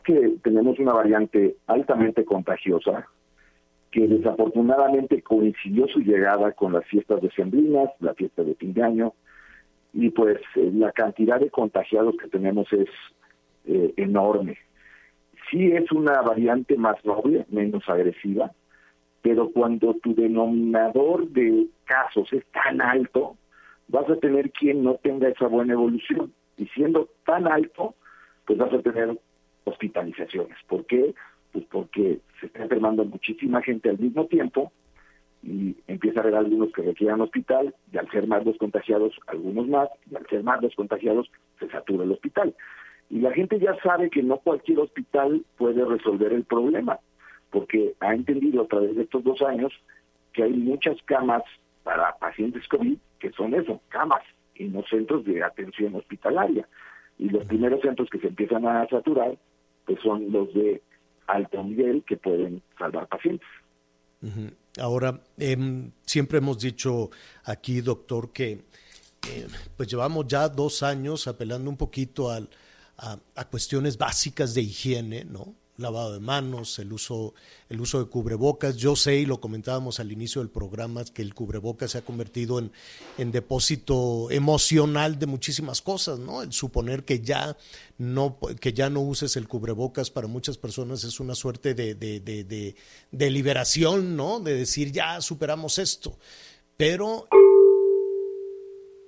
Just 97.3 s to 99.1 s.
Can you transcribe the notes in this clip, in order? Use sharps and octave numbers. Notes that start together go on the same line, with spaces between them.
G4 A4 A5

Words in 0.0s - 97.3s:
que tenemos una variante altamente contagiosa, que desafortunadamente coincidió su llegada con las fiestas de Sembrinas, la fiesta de fin de año, y pues eh, la cantidad de contagiados que tenemos es eh, enorme. Sí es una variante más noble, menos agresiva, pero cuando tu denominador de casos es tan alto, vas a tener quien no tenga esa buena evolución. Y siendo tan alto, pues vas a tener hospitalizaciones. ¿Por qué? Pues porque se está enfermando muchísima gente al mismo tiempo y empieza a haber algunos que requieran hospital y al ser más los contagiados, algunos más, y al ser más los contagiados, se satura el hospital. Y la gente ya sabe que no cualquier hospital puede resolver el problema, porque ha entendido a través de estos dos años que hay muchas camas para pacientes COVID que son eso, camas, y no centros de atención hospitalaria. Y los primeros centros que se empiezan a saturar, pues son los de alto nivel que pueden salvar pacientes. Ahora, em, siempre hemos dicho aquí, doctor, que eh, pues llevamos ya dos años apelando un poquito al, a, cuestiones básicas de higiene, ¿no? Lavado de manos, el uso, el uso de cubrebocas. Yo sé, y lo comentábamos al inicio del programa, que el cubrebocas se ha convertido en, en depósito emocional de muchísimas cosas, ¿no? El suponer que ya no, que ya no uses el cubrebocas para muchas personas es una suerte de, de, de, de, liberación, ¿no? De decir, ya superamos esto. Pero,